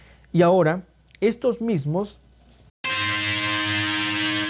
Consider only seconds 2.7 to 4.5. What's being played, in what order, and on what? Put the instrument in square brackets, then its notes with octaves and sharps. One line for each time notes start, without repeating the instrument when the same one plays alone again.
[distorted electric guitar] D#4 C5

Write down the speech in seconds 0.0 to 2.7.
Y ahora, estos mismos